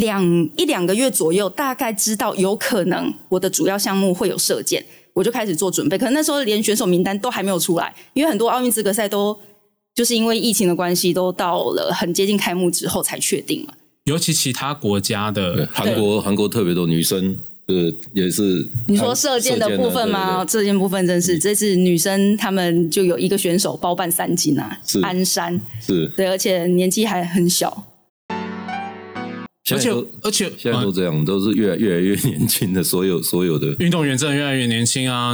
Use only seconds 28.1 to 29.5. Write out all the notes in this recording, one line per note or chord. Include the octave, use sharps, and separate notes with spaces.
G2 F#3 A3 A5
F#5
G5
A2 F#3 B3 F#5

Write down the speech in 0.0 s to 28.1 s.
两一两个月左右，大概知道有可能我的主要项目会有射箭，我就开始做准备。可能那时候连选手名单都还没有出来，因为很多奥运资格赛都就是因为疫情的关系，都到了很接近开幕之后才确定嘛。尤其其他国家的韩国，韩国特别多女生，呃，也是你说射箭的部分吗？射箭部分真是这次女生他们就有一个选手包办三金啊，鞍山是对，而且年纪还很小。